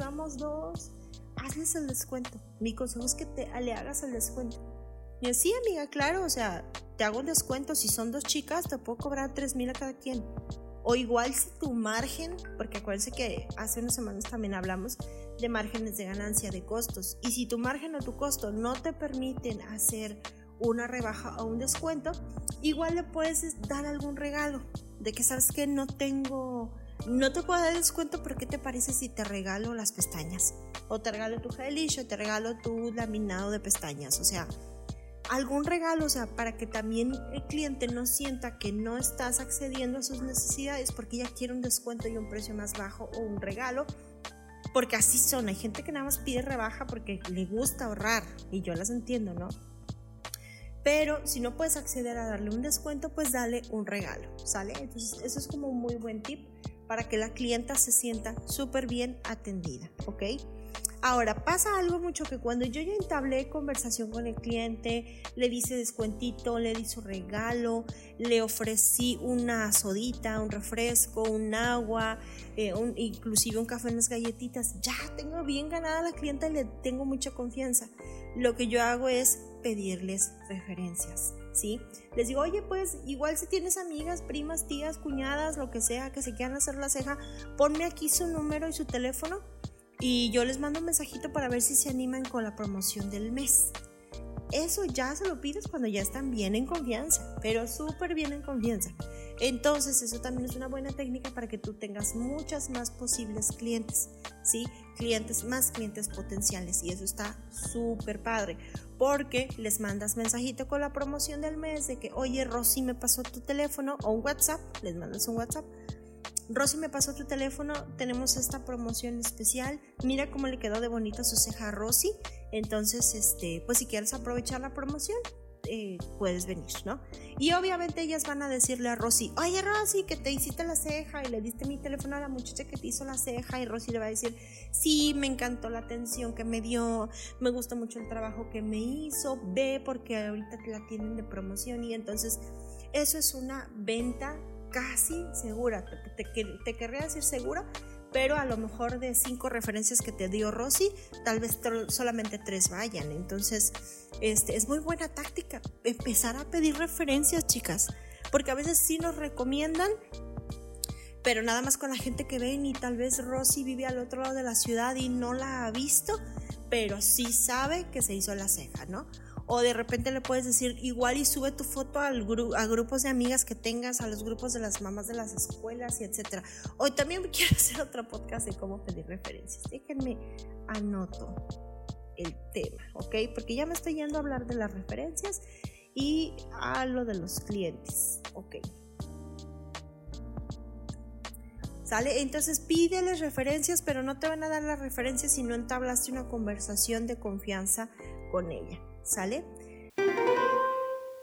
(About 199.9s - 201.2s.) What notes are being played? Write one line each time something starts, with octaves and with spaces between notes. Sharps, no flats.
G4
F4
A#4
B4
C5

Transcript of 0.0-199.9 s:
vamos dos, hazles el descuento. Mi consejo es que te, le hagas el descuento. Y así, amiga, claro, o sea, te hago un descuento. Si son dos chicas, te puedo cobrar 3000 a cada quien. O igual si tu margen, porque acuérdense que hace unas semanas también hablamos de márgenes de ganancia de costos. Y si tu margen o tu costo no te permiten hacer una rebaja o un descuento, igual le puedes dar algún regalo. De que sabes que no tengo no te puedo dar descuento, pero ¿qué te parece si te regalo las pestañas? O te regalo tu gelish o te regalo tu laminado de pestañas. O sea, algún regalo, o sea, para que también el cliente no sienta que no estás accediendo a sus necesidades porque ella quiere un descuento y un precio más bajo o un regalo. Porque así son, hay gente que nada más pide rebaja porque le gusta ahorrar y yo las entiendo, ¿no? Pero si no puedes acceder a darle un descuento, pues dale un regalo, ¿sale? Entonces, eso es como un muy buen tip para que la clienta se sienta súper bien atendida, ¿ok? Ahora, pasa algo mucho que cuando yo ya entablé conversación con el cliente, le dice descuentito, le di su regalo, le ofrecí una sodita, un refresco, un agua, eh, inclusive un café, unas galletitas, ya tengo bien ganada a la clienta y le tengo mucha confianza. Lo que yo hago es pedirles referencias. ¿sí? Les digo, oye, pues igual si tienes amigas, primas, tías, cuñadas, lo que sea, que se quieran hacer la ceja, ponme aquí su número y su teléfono y yo les mando un mensajito para ver si se animan con la promoción del mes. Eso ya se lo pides cuando ya están bien en confianza, pero súper bien en confianza. Entonces eso también es una buena técnica para que tú tengas muchas más posibles clientes, ¿sí? Clientes, más clientes potenciales y eso está súper padre porque les mandas mensajito con la promoción del mes de que, oye, Rosy me pasó tu teléfono o un WhatsApp, les mandas un WhatsApp. Rosy me pasó tu teléfono, tenemos esta promoción especial, mira cómo le quedó de bonita su ceja a Rosy, entonces, este, pues si quieres aprovechar la promoción, eh, puedes venir, ¿no? Y obviamente ellas van a decirle a Rosy, oye Rosy, que te hiciste la ceja y le diste mi teléfono a la muchacha que te hizo la ceja y Rosy le va a decir, sí, me encantó la atención que me dio, me gustó mucho el trabajo que me hizo, ve porque ahorita te la tienen de promoción y entonces eso es una venta casi segura, te, te, te querría decir segura, pero a lo mejor de cinco referencias que te dio Rosy, tal vez solamente tres vayan. Entonces, este, es muy buena táctica empezar a pedir referencias, chicas, porque a veces sí nos recomiendan, pero nada más con la gente que ven y tal vez Rosy vive al otro lado de la ciudad y no la ha visto, pero sí sabe que se hizo la ceja, ¿no? O de repente le puedes decir, igual y sube tu foto al a grupos de amigas que tengas, a los grupos de las mamás de las escuelas y etcétera. Hoy también quiero hacer otro podcast de cómo pedir referencias. Déjenme anoto el tema, ¿ok? Porque ya me estoy yendo a hablar de las referencias y a lo de los clientes, ¿ok? ¿Sale? Entonces pídeles referencias, pero no te van a dar las referencias si no entablaste una conversación de confianza con ella. ¿Sale?